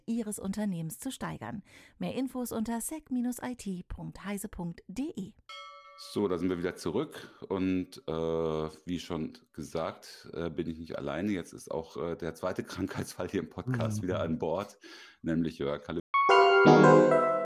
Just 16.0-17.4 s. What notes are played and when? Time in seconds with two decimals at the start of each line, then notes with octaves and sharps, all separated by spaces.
16.14 C#6
16.29 G4 B4 F5 C6 F6 C#7
16.65 D#3 G3 B3 D#4 F#4 G#4
16.83 B4 C5
17.11 E5